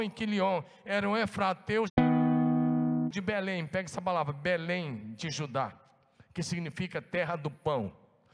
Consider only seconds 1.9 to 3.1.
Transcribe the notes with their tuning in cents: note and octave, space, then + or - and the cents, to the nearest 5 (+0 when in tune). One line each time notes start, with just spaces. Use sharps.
D#3 +25 B3 +0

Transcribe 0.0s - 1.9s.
e Quilion, eram efrateus